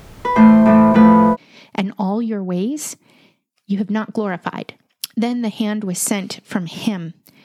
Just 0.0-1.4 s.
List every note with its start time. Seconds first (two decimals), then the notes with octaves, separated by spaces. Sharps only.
0.25 B4
0.36 A2 E3 A3 C5
0.66 A2 E3 A3
0.94 A2 F3 A3 B4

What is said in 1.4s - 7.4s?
and all your ways, you have not glorified. Then the hand was sent from him,